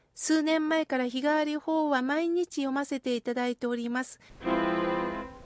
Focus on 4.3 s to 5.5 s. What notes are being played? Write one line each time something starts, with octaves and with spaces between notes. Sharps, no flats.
F3 G#3 C4 E4 F4 B4